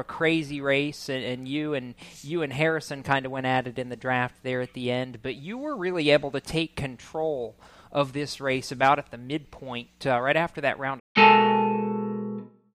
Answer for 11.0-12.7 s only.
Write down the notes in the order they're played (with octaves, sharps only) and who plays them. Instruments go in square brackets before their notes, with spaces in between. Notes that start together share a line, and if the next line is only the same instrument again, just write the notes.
[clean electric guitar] B2 G#3 A4 A#4 G#5 A5